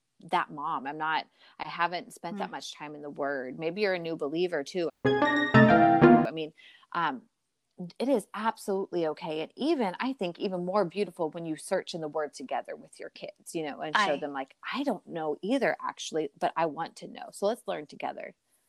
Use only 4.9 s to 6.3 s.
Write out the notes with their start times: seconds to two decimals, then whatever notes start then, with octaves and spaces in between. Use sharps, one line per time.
5.05 C3 G#4 G#6
5.22 D4 A#6
5.36 A#6
5.54 C3 A3 D#5 E5 A#5 A6
5.69 E3 F5 G5
6.01 D#3 A#3 B3 F4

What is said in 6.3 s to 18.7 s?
I mean, um, it is absolutely okay. And even, I think, even more beautiful when you search in the word together with your kids, you know, and show I, them, like, I don't know either, actually, but I want to know. So let's learn together.